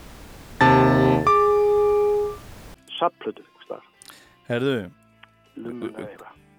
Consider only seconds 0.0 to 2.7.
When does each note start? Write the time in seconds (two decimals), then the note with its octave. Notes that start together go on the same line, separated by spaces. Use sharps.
0.61 D#2 C3 A5 A6
1.27 G#4 D6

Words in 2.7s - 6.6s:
sapplötu, staðar. Herðu, eitthvað.